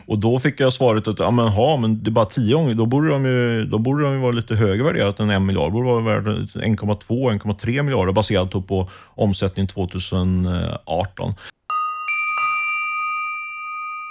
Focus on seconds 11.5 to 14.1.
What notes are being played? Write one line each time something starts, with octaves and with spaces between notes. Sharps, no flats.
D#6
D7
D#6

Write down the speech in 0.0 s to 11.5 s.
Och då fick jag svaret att, ja men, ha, men det är bara 10 gånger, då borde de ju, då borde de ju vara lite högre värderat än en miljard. borde vara värd 1,2-1,3 miljarder baserat på omsättning 2018.